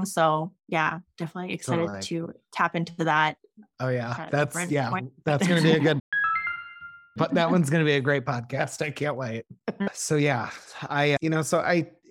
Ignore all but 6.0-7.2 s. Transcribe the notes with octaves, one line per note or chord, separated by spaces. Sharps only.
G#6
E6
C7
F6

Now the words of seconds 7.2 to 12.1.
But that one's gonna be a great podcast. I can't wait. Mm-hmm. so yeah, I you know so I